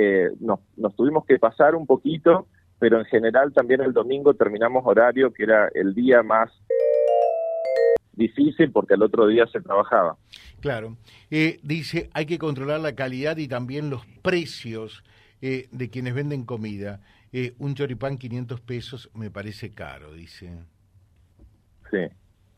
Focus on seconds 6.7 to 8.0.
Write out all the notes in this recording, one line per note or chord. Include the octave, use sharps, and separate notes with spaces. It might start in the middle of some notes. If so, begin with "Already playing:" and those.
Already playing: A#4 C5
D5
D5
F5
E5
C5
A#4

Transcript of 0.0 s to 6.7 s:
nos, nos tuvimos que pasar un poquito, pero en general también el domingo terminamos horario, que era el día más